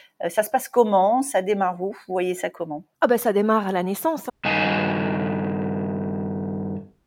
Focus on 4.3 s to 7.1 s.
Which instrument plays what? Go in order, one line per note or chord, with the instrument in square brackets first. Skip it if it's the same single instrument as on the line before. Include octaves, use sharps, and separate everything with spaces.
[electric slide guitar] G2 D#3 D#5 F5 G#5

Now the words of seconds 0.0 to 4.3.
Euh, ça se passe comment? Ça démarre où? Vous voyez ça comment? Ah ben ça démarre à la naissance.